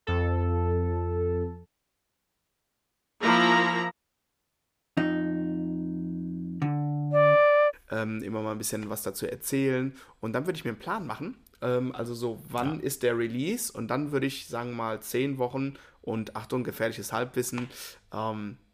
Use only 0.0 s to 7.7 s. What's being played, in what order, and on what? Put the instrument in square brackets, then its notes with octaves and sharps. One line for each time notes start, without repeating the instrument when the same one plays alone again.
[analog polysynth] F2 A4
[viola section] F3 A#3 E4 A#5
[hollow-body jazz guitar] F2 D#4
D3
[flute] D5